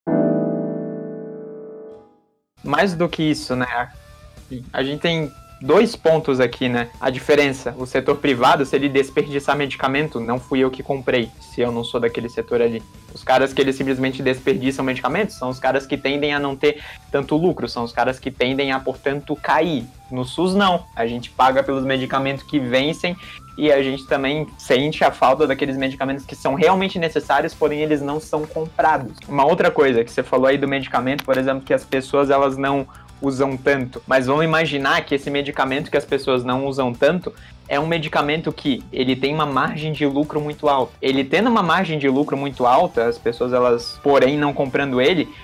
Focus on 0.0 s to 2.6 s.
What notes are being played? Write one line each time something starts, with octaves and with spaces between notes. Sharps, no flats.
E3 G3 A3 B3 D4 D#4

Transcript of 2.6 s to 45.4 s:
Mais do que isso, né? A gente tem dois pontos aqui, né? A diferença, o setor privado, se ele desperdiçar medicamento, não fui eu que comprei, se eu não sou daquele setor ali. Os caras que eles simplesmente desperdiçam medicamentos são os caras que tendem a não ter tanto lucro, são os caras que tendem a, portanto, cair. No SUS, não. A gente paga pelos medicamentos que vencem e a gente também sente a falta daqueles medicamentos que são realmente necessários, porém eles não são comprados. Uma outra coisa que você falou aí do medicamento, por exemplo, que as pessoas elas não usam tanto. Mas vamos imaginar que esse medicamento que as pessoas não usam tanto é um medicamento que ele tem uma margem de lucro muito alta. Ele tendo uma margem de lucro muito alta, as pessoas elas, porém, não comprando ele,